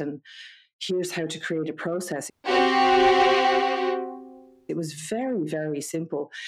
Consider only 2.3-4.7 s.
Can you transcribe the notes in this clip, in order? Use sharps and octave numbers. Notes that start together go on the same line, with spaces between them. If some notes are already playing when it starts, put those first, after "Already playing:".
C4 F#4 G4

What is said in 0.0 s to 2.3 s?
and here's how to create a process.